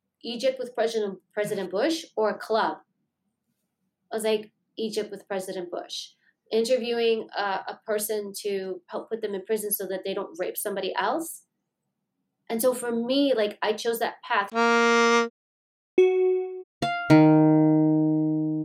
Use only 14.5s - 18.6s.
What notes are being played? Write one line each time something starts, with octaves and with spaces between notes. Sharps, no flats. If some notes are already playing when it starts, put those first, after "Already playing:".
A#3
F#4
F5
D#3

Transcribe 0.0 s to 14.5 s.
Egypt with President President Bush or a club. I was like, Egypt with President Bush. Interviewing uh, a person to help put them in prison so that they don't rape somebody else. And so for me, like I chose that path.